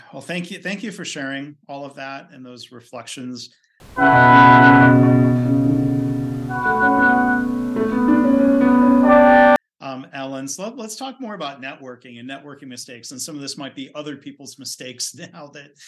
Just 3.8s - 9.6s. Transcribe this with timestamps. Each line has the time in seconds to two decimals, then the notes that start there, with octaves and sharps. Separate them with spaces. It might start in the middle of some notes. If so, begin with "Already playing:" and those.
3.97 C#3 A3 E4 B4 F#5
4.12 B2
4.28 C#3
4.44 B2
4.60 C#3
4.81 B2
5.03 B2
5.24 B2
5.44 C#3
5.66 D3
6.50 F#4 B4 F#5
6.65 A3
6.82 C#4
6.97 B3
7.76 A3
7.92 B3
8.08 D4
8.24 C#4
8.39 C#4
8.61 B3
8.81 C#4
9.02 D4 G4 D5 G5